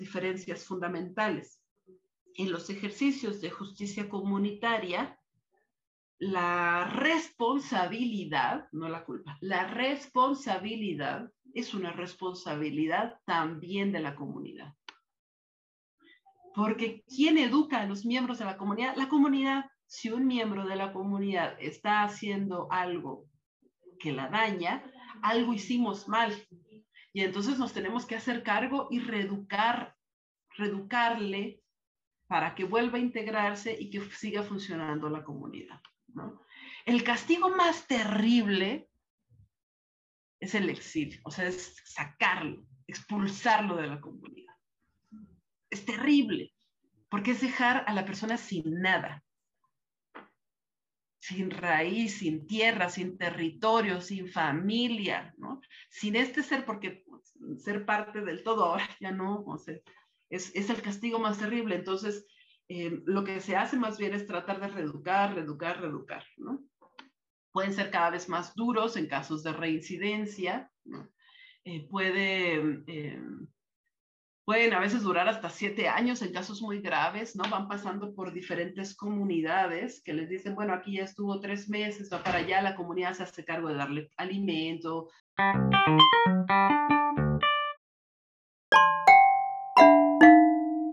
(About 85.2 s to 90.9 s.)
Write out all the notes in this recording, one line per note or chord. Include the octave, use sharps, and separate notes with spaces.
G3
C2
G4
D#3
C6
A#4
F#3
G3
D4
D4
D2
D5
D5 A5 C6
F#5 G5
D4 E5 F#5 B5
D#4 F5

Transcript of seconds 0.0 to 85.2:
diferencias fundamentales. En los ejercicios de justicia comunitaria, la responsabilidad, no la culpa, la responsabilidad es una responsabilidad también de la comunidad. Porque ¿quién educa a los miembros de la comunidad? La comunidad. Si un miembro de la comunidad está haciendo algo que la daña, algo hicimos mal. Y entonces nos tenemos que hacer cargo y reeducar, reeducarle para que vuelva a integrarse y que siga funcionando la comunidad. El castigo más terrible es el exilio, o sea, es sacarlo, expulsarlo de la comunidad. Es terrible, porque es dejar a la persona sin nada, sin raíz, sin tierra, sin territorio, sin familia, ¿no? Sin este ser, porque ser parte del todo ahora ya no, o sea, es el castigo más terrible. Entonces, eh, lo que se hace más bien es tratar de reeducar, reeducar, reeducar, ¿no? Pueden ser cada vez más duros en casos de reincidencia, ¿no? Eh, eh, pueden a veces durar hasta siete años en casos muy graves, ¿no? Van pasando por diferentes comunidades que les dicen, bueno, aquí ya estuvo tres meses, va para allá, la comunidad se hace cargo de darle alimento,